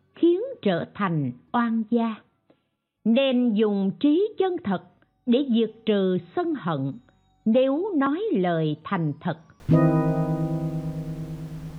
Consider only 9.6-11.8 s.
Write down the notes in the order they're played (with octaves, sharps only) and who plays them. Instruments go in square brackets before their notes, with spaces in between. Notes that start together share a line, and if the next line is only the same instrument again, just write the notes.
[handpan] D#3 E3 C4 E4 B4 D#5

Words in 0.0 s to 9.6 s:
khiến trở thành oan gia nên dùng trí chân thật để diệt trừ sân hận. Nếu nói lời thành thật,